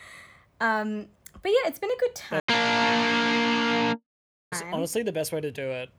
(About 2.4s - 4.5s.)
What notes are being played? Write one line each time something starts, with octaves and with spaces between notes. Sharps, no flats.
A#3 D4